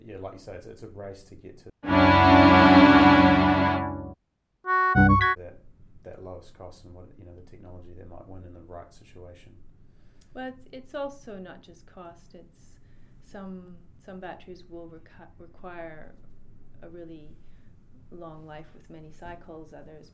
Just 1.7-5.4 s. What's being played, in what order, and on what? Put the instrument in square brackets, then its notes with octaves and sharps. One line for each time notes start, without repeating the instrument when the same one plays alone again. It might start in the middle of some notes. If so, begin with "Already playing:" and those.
[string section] C#2 F#2 C#4 D4 E4 F#4
[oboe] F#4
[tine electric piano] C2 G2 [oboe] F#5
[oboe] C#6
[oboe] F#4 [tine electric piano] G#6 B6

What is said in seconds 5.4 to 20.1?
that, that lowest cost and what, you know, the technology that might win in the right situation. Well, it's, it's also not just cost, it's some some batteries will recu- require a really long life with many cycles. Others